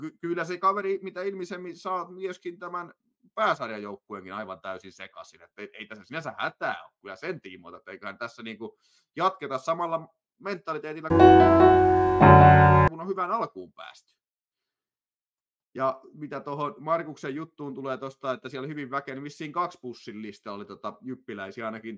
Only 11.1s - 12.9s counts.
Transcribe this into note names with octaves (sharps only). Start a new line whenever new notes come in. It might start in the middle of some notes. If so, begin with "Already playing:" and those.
Already playing: F#2 E3
F#4
E4
F#4
F#2 D3 F#3 F#4
F#4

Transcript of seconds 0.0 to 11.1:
ky- kyllä se kaveri, mitä ilmisemmin saa myöskin tämän pääsarjajoukkueenkin aivan täysin sekaisin, että ei, ei tässä sinänsä hätää ole kyllä sen tiimoilta, että eiköhän tässä niinku jatketa samalla mentaliteetillä,